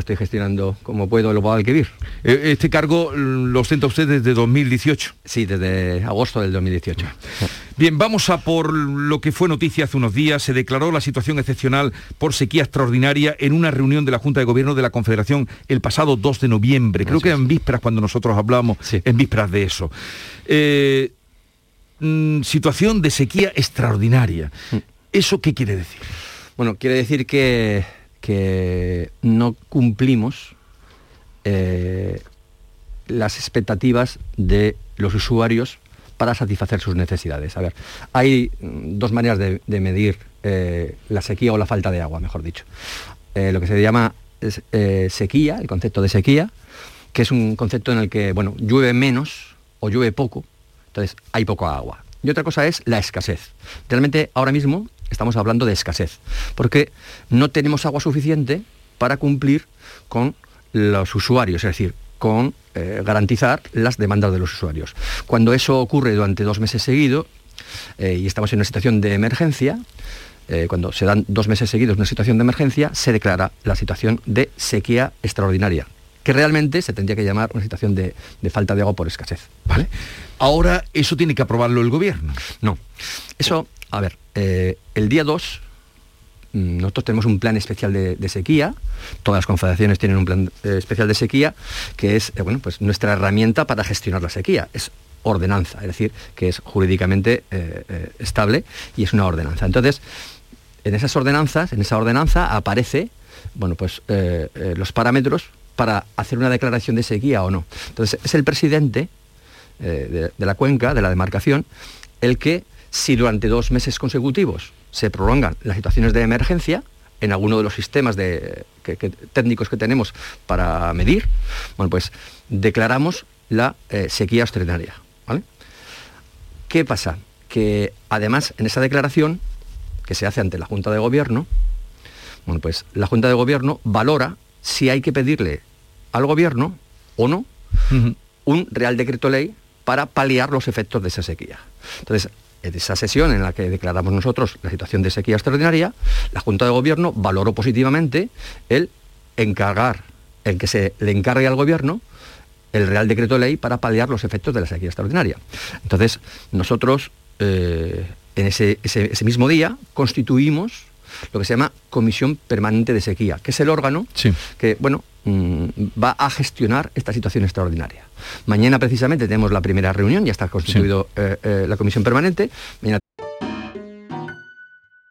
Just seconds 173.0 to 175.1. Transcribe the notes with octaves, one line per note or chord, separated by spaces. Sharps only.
A4 D5
G#1 D2 D#4 E4
G#3
A#2 D#3 B3
F#6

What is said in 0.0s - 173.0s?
estoy gestionando como puedo el Guadalquivir. Eh, Este cargo lo ostenta usted desde 2018. Sí, desde agosto del 2018. Bien, vamos a por lo que fue noticia hace unos días. Se declaró la situación excepcional por sequía extraordinaria en una reunión de la Junta de Gobierno de la Confederación el pasado 2 de noviembre. Creo que en vísperas cuando nosotros hablamos, en vísperas de eso. Eh, mm, situación de sequía extraordinaria. ¿Eso qué quiere decir? Bueno, quiere decir que, que no cumplimos eh, las expectativas de los usuarios para satisfacer sus necesidades. A ver, hay mm, dos maneras de, medir eh, la sequía o la falta de agua, mejor dicho. Eh, lo que se llama sequía, el concepto de sequía, que es un concepto en el que, bueno, llueve menos o llueve poco, entonces hay poco agua. Y otra cosa es la escasez. Realmente ahora mismo estamos hablando de escasez, porque no tenemos agua suficiente para cumplir con los usuarios, es decir, con eh, garantizar las demandas de los usuarios. Cuando eso ocurre durante dos meses seguidos eh, y estamos en una situación de emergencia, eh, cuando se dan dos meses seguidos una situación de emergencia, se declara la situación de sequía extraordinaria, que realmente se tendría que llamar una situación de, de falta de agua por escasez. ¿Vale? Ahora eso tiene que aprobarlo el gobierno. No. Eso, a ver, eh, el día 2 mm, nosotros tenemos un plan especial de, de sequía, todas las confederaciones tienen un plan eh, especial de sequía, que es eh, bueno, pues nuestra herramienta para gestionar la sequía. Es ordenanza, es decir, que es jurídicamente eh, estable y es una ordenanza. Entonces, en esas ordenanzas, en esa ordenanza aparece bueno, pues, los parámetros para hacer una declaración de sequía o no. Entonces, es el presidente eh, de, la cuenca, de la demarcación, el que, si durante dos meses consecutivos se prolongan las situaciones de emergencia, en alguno de los sistemas de- técnicos que tenemos para medir, bueno, pues declaramos la eh, sequía extraordinaria. ¿Qué pasa? Que además en esa declaración, que se hace ante la Junta de Gobierno, bueno, pues la Junta de Gobierno valora si hay que pedirle al gobierno, o no, un Real Decreto Ley para paliar los efectos de esa sequía. Entonces, en esa sesión en la que declaramos nosotros la situación de sequía extraordinaria, la Junta de Gobierno valoró positivamente el encargar, el que se le encargue al Gobierno el Real Decreto Ley para paliar los efectos de la sequía extraordinaria. Entonces, nosotros eh, en ese, mismo día constituimos lo que se llama Comisión Permanente de Sequía, que es el órgano que, bueno, mm, va a gestionar esta situación extraordinaria. Mañana precisamente tenemos la primera reunión, ya está constituido eh, eh, la comisión permanente, mañana